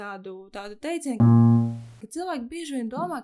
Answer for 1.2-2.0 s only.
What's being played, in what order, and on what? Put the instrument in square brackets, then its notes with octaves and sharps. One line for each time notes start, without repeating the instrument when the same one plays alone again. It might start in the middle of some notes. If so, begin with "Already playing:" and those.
Already playing: [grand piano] A#2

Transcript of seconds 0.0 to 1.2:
tādu, tādu teicienu,